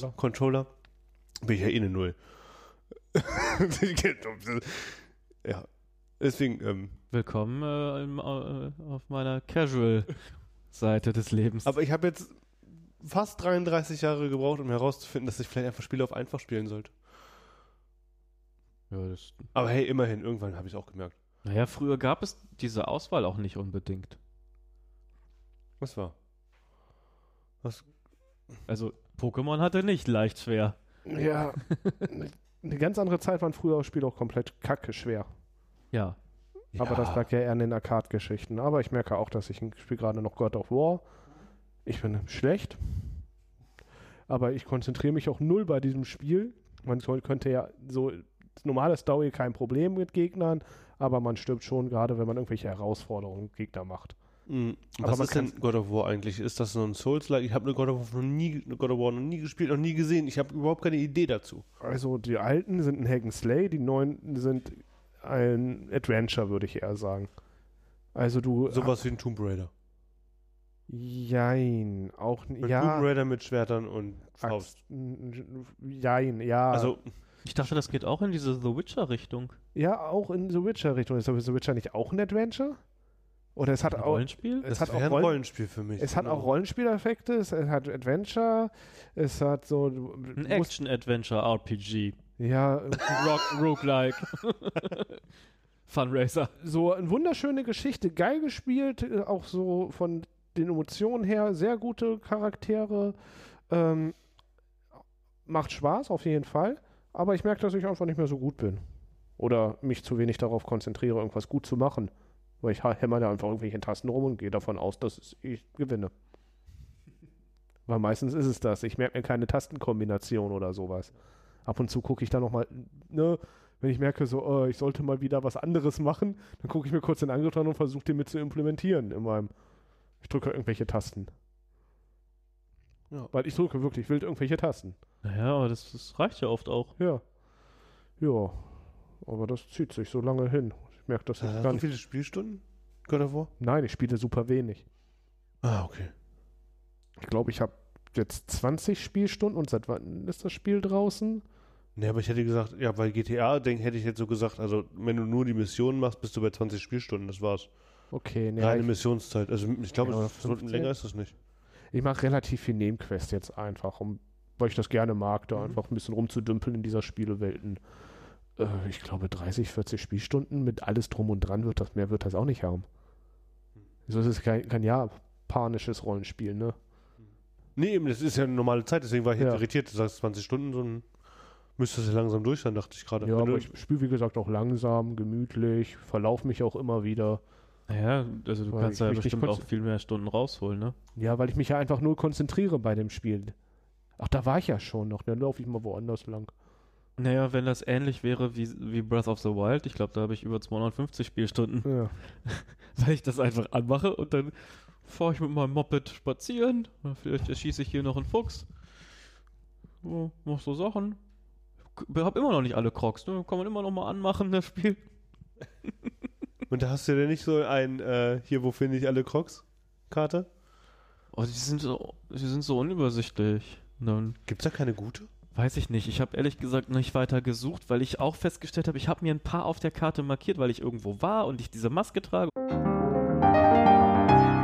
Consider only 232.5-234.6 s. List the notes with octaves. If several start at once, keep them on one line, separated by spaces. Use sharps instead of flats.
C4
D#2
G3
C#3
C4
D#2
G2 G5
D#5
G2
G5
A#3 F5
G3 G5
G2
G2
C2 G#5